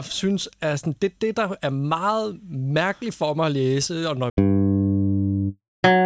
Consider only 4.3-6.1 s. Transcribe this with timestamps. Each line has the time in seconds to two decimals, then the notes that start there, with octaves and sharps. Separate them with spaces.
4.38 G2
5.84 F#3